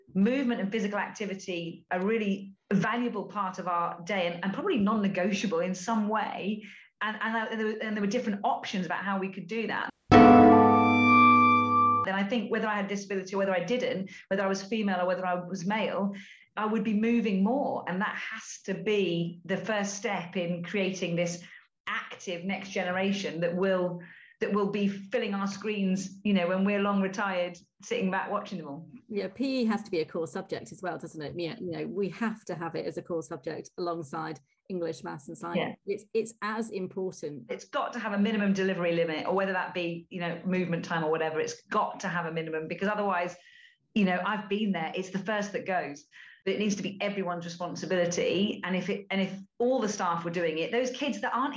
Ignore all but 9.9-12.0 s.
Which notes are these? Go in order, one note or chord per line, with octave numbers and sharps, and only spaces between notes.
G#2 B3 D4 D#4 A4 F5
A5 D6